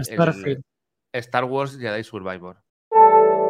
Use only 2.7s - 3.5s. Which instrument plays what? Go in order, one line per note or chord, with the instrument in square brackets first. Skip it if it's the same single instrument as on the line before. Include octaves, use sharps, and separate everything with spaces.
[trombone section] A2 E3 G3 A4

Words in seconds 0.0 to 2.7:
es Star Wars Jedi Survivor.